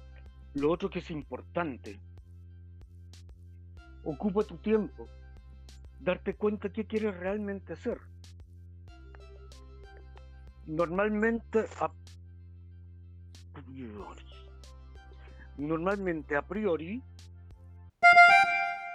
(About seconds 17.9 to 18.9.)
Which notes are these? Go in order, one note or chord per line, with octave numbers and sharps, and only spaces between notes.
F5
F5
G5